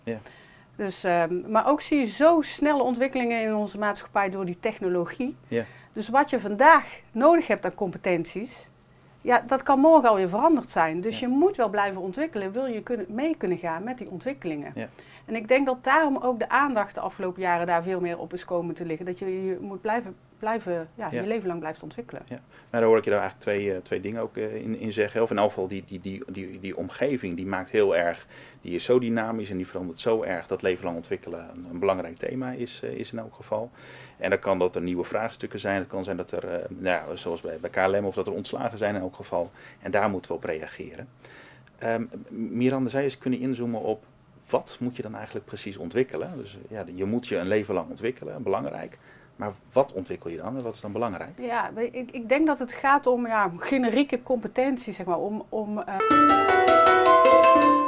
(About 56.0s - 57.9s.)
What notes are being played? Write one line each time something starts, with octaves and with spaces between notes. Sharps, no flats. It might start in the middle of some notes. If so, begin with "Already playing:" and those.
Already playing: A4
D4 E5
G4 E5
F#4 B4
E4 E5
F#4 B4
E4 C6
C5
E4
C5
D4
C5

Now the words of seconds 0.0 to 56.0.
Ja. Dus, um, maar ook zie je zo snelle ontwikkelingen in onze maatschappij door die technologie. Ja. Dus wat je vandaag nodig hebt aan competenties, ja, dat kan morgen alweer veranderd zijn. Dus je moet wel blijven ontwikkelen, wil je kunnen, mee kunnen gaan met die ontwikkelingen. Ja. En ik denk dat daarom ook de aandacht de afgelopen jaren daar veel meer op is komen te liggen. Dat je, je moet blijven blijven, ja, je leven lang blijft ontwikkelen. Ja. Maar daar hoor ik je daar eigenlijk twee, uh, twee dingen ook uh, in, in zeggen. Of in elk geval die, die, die, die, die omgeving, die maakt heel erg, die is zo dynamisch en die verandert zo erg dat leven lang ontwikkelen een, een belangrijk thema is, uh, is in elk geval. En dan kan dat er nieuwe vraagstukken zijn. Het kan zijn dat er, nou, zoals bij, bij KLM, of dat er ontslagen zijn in elk geval. En daar moeten we op reageren. Um, Miranda zei eens kunnen inzoomen op wat moet je dan eigenlijk precies ontwikkelen. Dus ja, je moet je een leven lang ontwikkelen, belangrijk. Maar wat ontwikkel je dan en wat is dan belangrijk? Ja, ik, ik denk dat het gaat om ja, generieke competenties, zeg maar, om, om